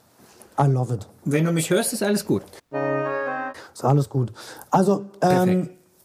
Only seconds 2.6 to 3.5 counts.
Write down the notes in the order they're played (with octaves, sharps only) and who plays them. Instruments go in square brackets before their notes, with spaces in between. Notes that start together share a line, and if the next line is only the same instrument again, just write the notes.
[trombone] C#3 [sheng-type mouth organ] D#4 D#5
[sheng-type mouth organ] C#4 C#5
C4 C5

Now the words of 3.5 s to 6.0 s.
Ist alles gut. Also, ähm,